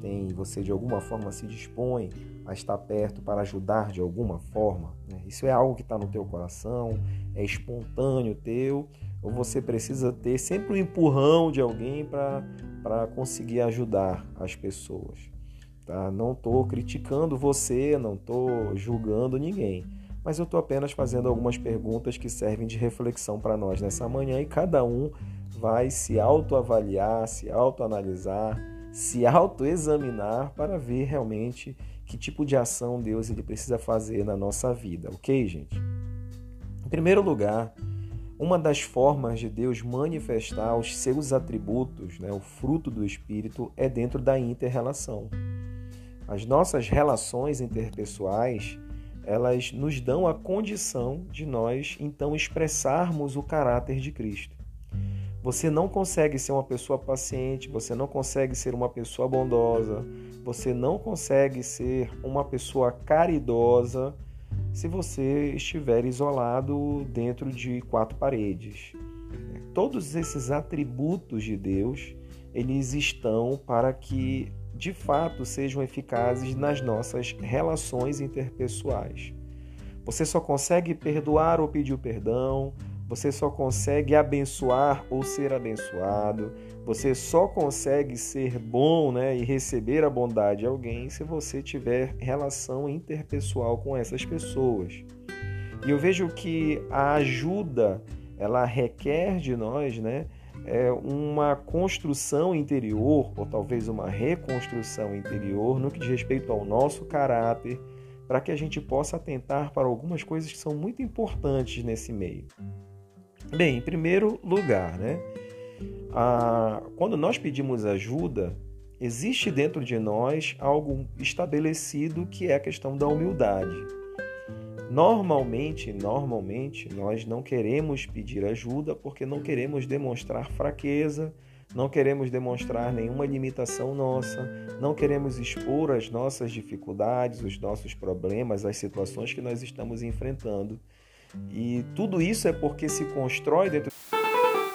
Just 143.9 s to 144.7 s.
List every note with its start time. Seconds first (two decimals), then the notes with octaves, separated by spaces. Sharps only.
144.13 A4
144.24 A4
144.34 B4
144.44 A4
144.54 G4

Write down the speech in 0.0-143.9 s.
têm e você de alguma forma se dispõe a estar perto para ajudar de alguma forma. Né? Isso é algo que está no teu coração, é espontâneo teu, ou você precisa ter sempre um empurrão de alguém para conseguir ajudar as pessoas. Tá? Não estou criticando você, não estou julgando ninguém, mas eu estou apenas fazendo algumas perguntas que servem de reflexão para nós nessa manhã e cada um vai se autoavaliar, se autoanalisar, se autoexaminar para ver realmente que tipo de ação Deus ele precisa fazer na nossa vida, ok, gente? Em primeiro lugar, uma das formas de Deus manifestar os seus atributos, né, o fruto do Espírito, é dentro da interrelação. As nossas relações interpessoais, elas nos dão a condição de nós então expressarmos o caráter de Cristo. Você não consegue ser uma pessoa paciente, você não consegue ser uma pessoa bondosa, você não consegue ser uma pessoa caridosa se você estiver isolado dentro de quatro paredes. Todos esses atributos de Deus, eles estão para que de fato sejam eficazes nas nossas relações interpessoais. Você só consegue perdoar ou pedir perdão, você só consegue abençoar ou ser abençoado. Você só consegue ser bom né, e receber a bondade de alguém se você tiver relação interpessoal com essas pessoas. E eu vejo que a ajuda ela requer de nós né, é uma construção interior, ou talvez uma reconstrução interior, no que diz respeito ao nosso caráter, para que a gente possa atentar para algumas coisas que são muito importantes nesse meio. Bem, em primeiro lugar, né? Quando nós pedimos ajuda, existe dentro de nós algo estabelecido que é a questão da humildade. Normalmente, normalmente, nós não queremos pedir ajuda porque não queremos demonstrar fraqueza, não queremos demonstrar nenhuma limitação nossa, não queremos expor as nossas dificuldades, os nossos problemas, as situações que nós estamos enfrentando. E tudo isso é porque se constrói dentro